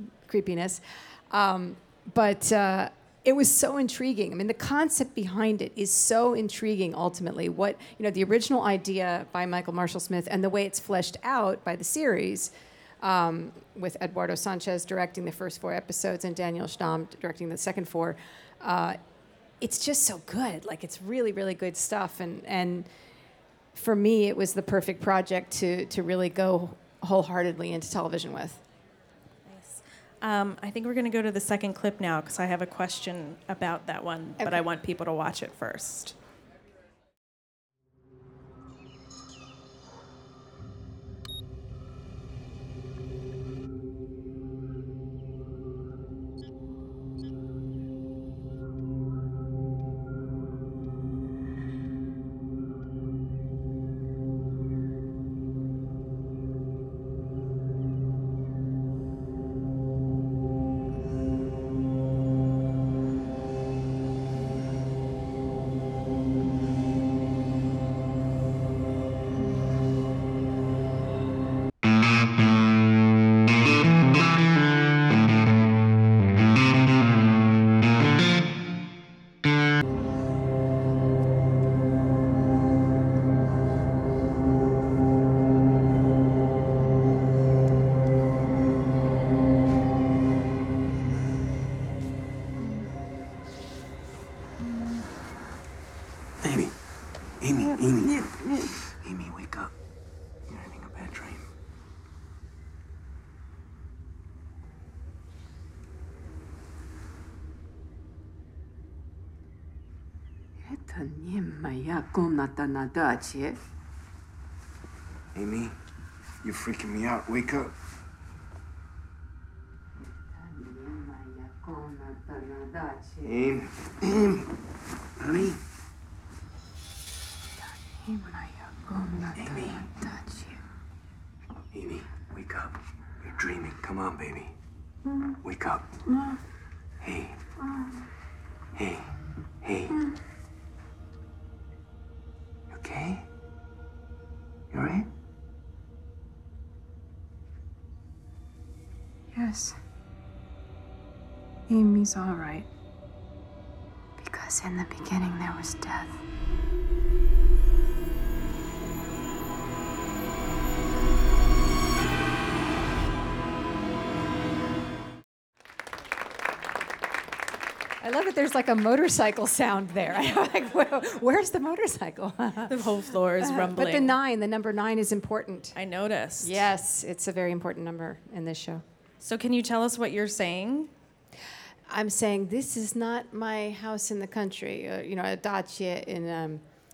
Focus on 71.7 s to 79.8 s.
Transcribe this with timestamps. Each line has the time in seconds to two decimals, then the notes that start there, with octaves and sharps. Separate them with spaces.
71.84 A2
72.02 A#2
72.39 A2
73.47 A#2
73.65 D3
73.84 E3
74.02 C3
74.14 D3
74.20 E3
74.38 E3
74.56 D3
75.11 A2
75.29 A2
75.47 A2
76.20 G2
76.38 A2
76.56 C3
76.74 C3
76.88 C3
77.01 A#2
77.14 A2
77.83 A#2
78.00 D3
78.19 F3
79.45 D3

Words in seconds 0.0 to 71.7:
creepiness. Um, but uh, it was so intriguing. I mean, the concept behind it is so intriguing. Ultimately, what you know, the original idea by Michael Marshall Smith and the way it's fleshed out by the series, um, with Eduardo Sanchez directing the first four episodes and Daniel Stamm directing the second four. Uh, it's just so good. Like it's really, really good stuff. And and for me, it was the perfect project to to really go wholeheartedly into television with. Um, I think we're going to go to the second clip now because I have a question about that one, okay. but I want people to watch it first.